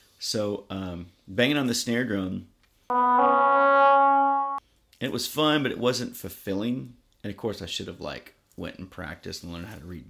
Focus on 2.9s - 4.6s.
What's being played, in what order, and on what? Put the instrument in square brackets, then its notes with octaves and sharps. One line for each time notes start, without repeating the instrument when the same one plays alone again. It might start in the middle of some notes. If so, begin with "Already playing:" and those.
Already playing: [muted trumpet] B3
C#4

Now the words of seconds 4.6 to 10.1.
it was fun, but it wasn't fulfilling. And of course, I should have like went and practiced and learned how to read